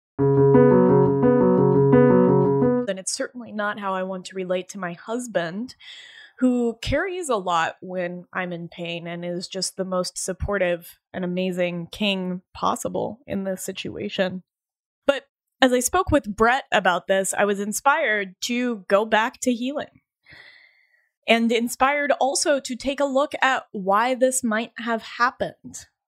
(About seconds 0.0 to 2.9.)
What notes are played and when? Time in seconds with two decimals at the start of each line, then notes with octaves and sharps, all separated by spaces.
0.19 C#3
0.37 C#3
0.54 B3
0.71 F#3
0.89 C#3
1.06 C#3
1.23 B3
1.40 F#3
1.57 C#3
1.74 C#3
1.92 B3
2.10 F#3
2.27 C#3
2.44 C#3
2.62 B3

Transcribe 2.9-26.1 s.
and it's certainly not how I want to relate to my husband who carries a lot when I'm in pain and is just the most supportive and amazing king possible in this situation. But as I spoke with Brett about this, I was inspired to go back to healing and inspired also to take a look at why this might have happened.